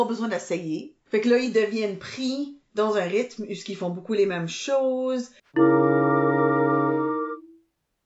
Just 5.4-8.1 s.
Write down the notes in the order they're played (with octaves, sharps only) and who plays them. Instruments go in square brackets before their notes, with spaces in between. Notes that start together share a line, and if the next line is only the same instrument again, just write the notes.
[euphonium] C#3 [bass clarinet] D#4 [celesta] E4 [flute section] A#4 D6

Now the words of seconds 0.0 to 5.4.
besoin d'essayer. Fait que là, ils deviennent pris dans un rythme où font beaucoup les mêmes choses.